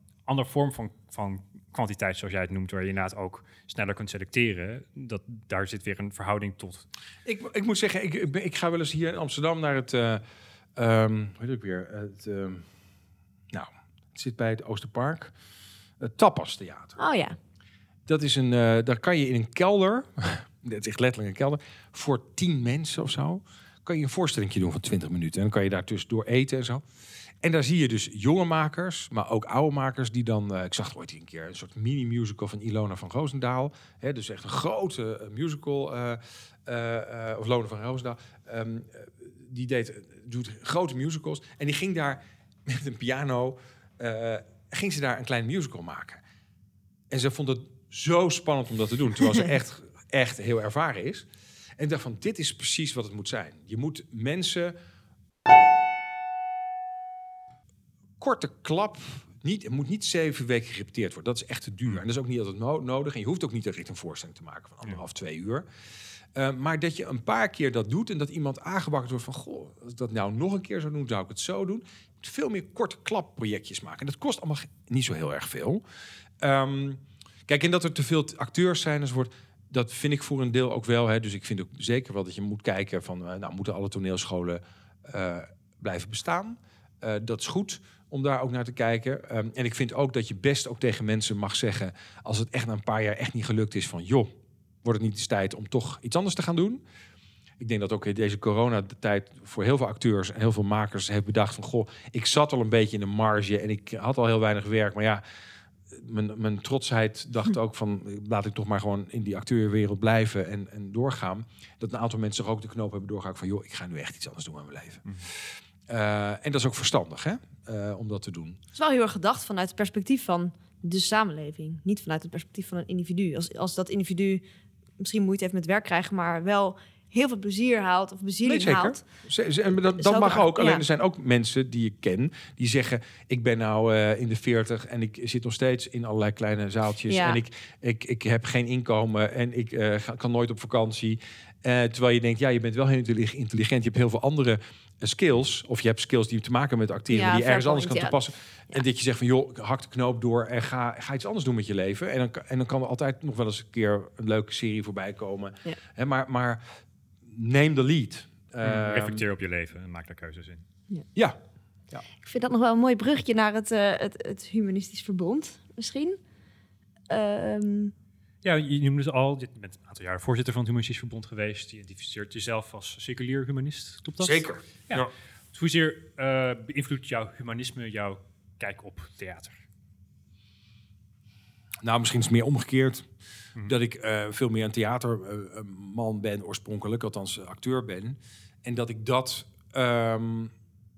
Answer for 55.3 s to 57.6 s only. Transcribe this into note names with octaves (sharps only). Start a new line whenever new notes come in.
F#5 A5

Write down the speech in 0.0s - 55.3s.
andere vorm van, van kwantiteit, zoals jij het noemt, waar je inderdaad ook sneller kunt selecteren. Dat daar zit weer een verhouding tot. Ik, ik moet zeggen, ik, ik, ben- ik ga wel eens hier in Amsterdam naar het... eh ehm, hoe heet het weer? Het, ehm, nou, het zit bij het Oosterpark. Het Tapas Theater. oh ja, Dat is een, eh, daar kan je in een kelder, het is echt letterlijk een kelder, voor tien mensen of zo, kan je een voorstelling doen van 20 minuten. En dan kan je daar tussendoor eten en zo. En daar zie je dus jonge makers, maar ook oude makers die dan, eh, ik zag het ooit een keer, een soort mini-musical van Ilona van Roosendaal. Hè, dus echt een grote eh, musical, eh, of Lona van Roosendaal. Ehm, eh, die deed, doet grote musicals. En die ging daar met een piano, ging ze daar een klein musical maken. En ze vond het zo spannend om dat te doen, terwijl ze echt, echt heel ervaren is. En ik dacht van, dit is precies wat het moet zijn. Je moet mensen